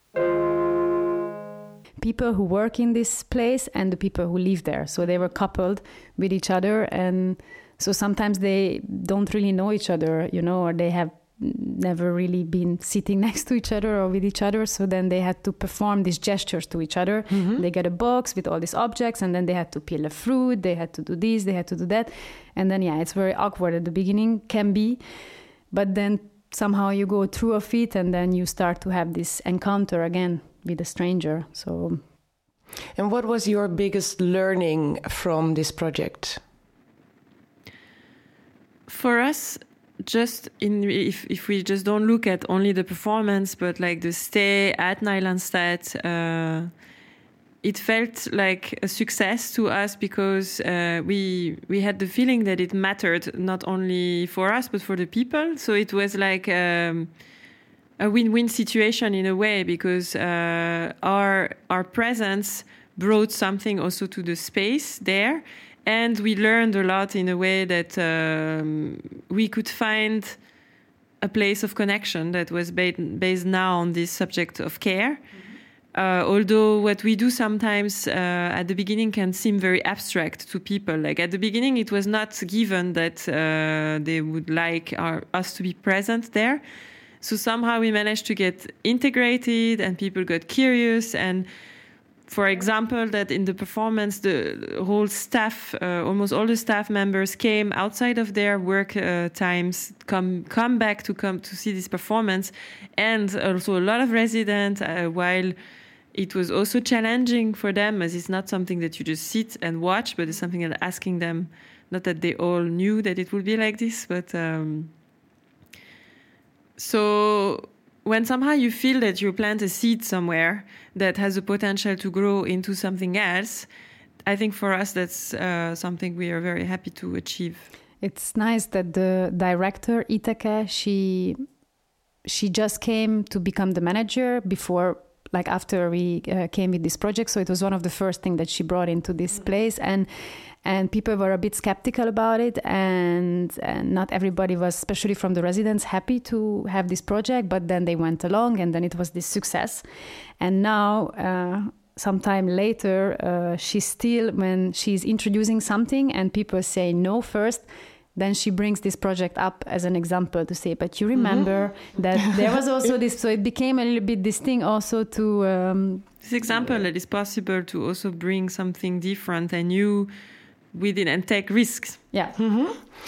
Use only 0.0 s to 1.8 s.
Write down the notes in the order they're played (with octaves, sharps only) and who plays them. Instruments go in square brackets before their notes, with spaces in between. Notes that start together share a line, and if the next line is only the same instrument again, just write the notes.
[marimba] D#3 [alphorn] G#3 [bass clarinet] F4 [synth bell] C5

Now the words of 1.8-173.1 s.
people who work in this place and the people who live there. So they were coupled with each other, and so sometimes they don't really know each other, you know, or they have never really been sitting next to each other or with each other. So then they had to perform these gestures to each other. Mm-hmm. They get a box with all these objects, and then they had to peel a fruit. They had to do this. They had to do that. And then yeah, it's very awkward at the beginning. Can be, but then somehow you go through of it, and then you start to have this encounter again with a stranger. So. And what was your biggest learning from this project? For us, just in if if we just don't look at only the performance, but like the stay at Nylandstad, uh, it felt like a success to us because uh, we we had the feeling that it mattered not only for us but for the people. So it was like um, a win-win situation in a way because uh, our our presence brought something also to the space there, and we learned a lot in a way that um, we could find a place of connection that was based now on this subject of care. Uh, although what we do sometimes uh, at the beginning can seem very abstract to people. Like at the beginning, it was not given that uh, they would like our, us to be present there. So somehow we managed to get integrated and people got curious and for example, that in the performance, the whole staff, uh, almost all the staff members came outside of their work uh, times, come come back to come to see this performance, and also a lot of residents. Uh, while it was also challenging for them as it's not something that you just sit and watch, but it's something that asking them, not that they all knew that it would be like this, but um, so when somehow you feel that you plant a seed somewhere that has the potential to grow into something else, I think for us that's uh, something we are very happy to achieve. It's nice that the director Itake she she just came to become the manager before like after we uh, came with this project. So it was one of the first things that she brought into this place, and and people were a bit skeptical about it, and, and not everybody was, especially from the residents, happy to have this project. But then they went along, and then it was this success, and now. Uh, sometime later, uh, she's still when she's introducing something and people say no first, then she brings this project up as an example to say, but you remember mm-hmm. that there was also this, so it became a little bit this thing also to. Um, this example that it's possible to also bring something different and new within and take risks. Yeah. Mm-hmm.